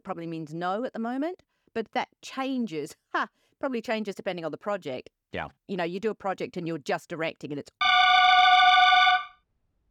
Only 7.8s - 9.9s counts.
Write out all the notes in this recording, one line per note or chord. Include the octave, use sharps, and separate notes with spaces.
F#5 D6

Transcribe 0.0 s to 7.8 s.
probably means no at the moment. But that changes. Ha! Probably changes depending on the project. Yeah. You know, you do a project and you're just directing and it's